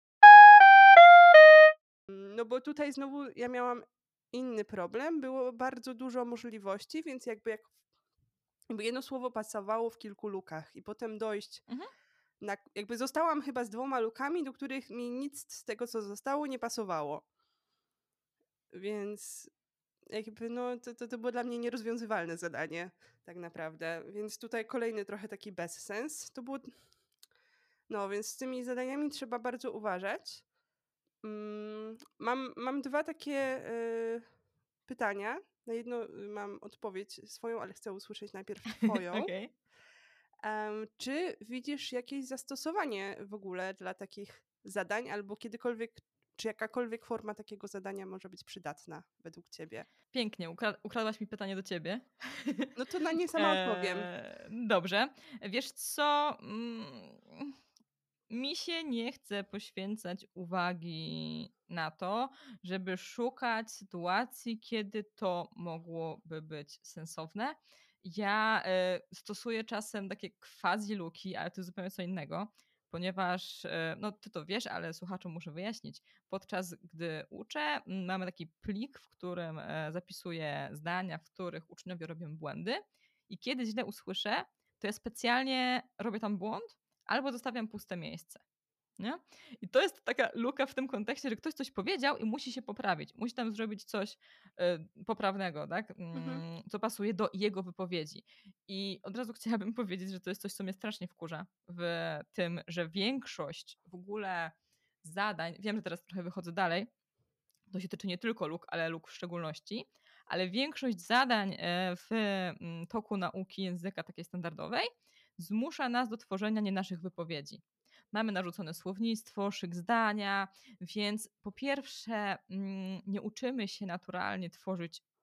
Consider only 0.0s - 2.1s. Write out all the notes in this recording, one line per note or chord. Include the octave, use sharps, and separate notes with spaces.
G#5
G5
F5
D#5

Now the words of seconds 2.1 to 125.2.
No bo tutaj znowu ja miałam inny problem, było bardzo dużo możliwości, więc jakby jak jakby jedno słowo pasowało w kilku lukach i potem dojść mhm. na, jakby zostałam chyba z dwoma lukami, do których mi nic z tego, co zostało, nie pasowało. Więc jakby no, to, to, to było dla mnie nierozwiązywalne zadanie, tak naprawdę. Więc tutaj kolejny trochę taki bezsens. To było. No, więc z tymi zadaniami trzeba bardzo uważać. Mm, mam, mam dwa takie y, pytania. Na jedno y, mam odpowiedź swoją, ale chcę usłyszeć najpierw Twoją. okay. um, czy widzisz jakieś zastosowanie w ogóle dla takich zadań, albo kiedykolwiek czy jakakolwiek forma takiego zadania może być przydatna według ciebie? Pięknie, ukradłaś mi pytanie do ciebie. No to na nie sama odpowiem. dobrze. Wiesz co? Mm, mi się nie chce poświęcać uwagi na to, żeby szukać sytuacji, kiedy to mogłoby być sensowne. Ja y, stosuję czasem takie quasi luki, ale to jest zupełnie co innego ponieważ, e, no ty to wiesz, ale słuchaczom muszę wyjaśnić. Podczas gdy uczę, mamy taki plik, w którym e, zapisuję zdania, w których uczniowie robią błędy i kiedy źle usłyszę, to ja specjalnie robię tam błąd albo zostawiam puste miejsce. Nie? I to jest taka luka w tym kontekście, że ktoś coś powiedział i musi się poprawić. Musi tam zrobić coś y, poprawnego, tak? Mhm. Mm, co pasuje do jego wypowiedzi. I od razu chciałabym powiedzieć, że to jest coś, co mnie strasznie wkurza w tym, że większość w ogóle zadań, wiem, że teraz trochę wychodzę dalej, to się tyczy nie tylko luk, ale luk w szczególności, ale większość zadań e, w mm, toku nauki języka takiej standardowej zmusza nas do tworzenia nie naszych wypowiedzi mamy narzucone słownictwo, szyk zdania, więc po pierwsze mm, nie uczymy się naturalnie tworzyć